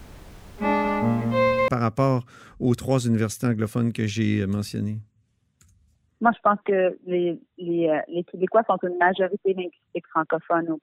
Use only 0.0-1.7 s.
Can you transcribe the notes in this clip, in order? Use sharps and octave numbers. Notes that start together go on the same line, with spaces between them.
G#3 D4
A#2
C5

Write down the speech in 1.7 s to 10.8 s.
par rapport aux trois universités anglophones que j'ai mentionnées. Moi, je pense que les, les, euh, les, Québécois sont une majorité linguistique francophone au